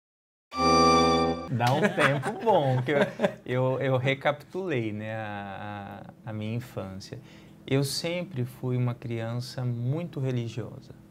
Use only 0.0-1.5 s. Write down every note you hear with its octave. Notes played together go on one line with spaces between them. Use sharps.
E2 C4 D6